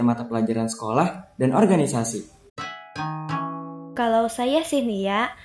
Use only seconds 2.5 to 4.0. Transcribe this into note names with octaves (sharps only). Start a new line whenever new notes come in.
E5 F#5 G#5
D#3 G#5
E3 C#4